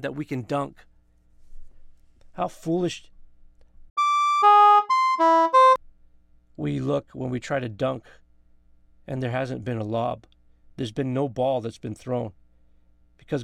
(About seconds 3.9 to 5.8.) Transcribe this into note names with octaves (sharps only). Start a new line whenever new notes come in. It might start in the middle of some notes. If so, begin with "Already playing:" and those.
D6
G#4
C6
E4
C5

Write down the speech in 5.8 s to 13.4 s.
we look when we try to dunk and there hasn't been a lob. There's been no ball that's been thrown because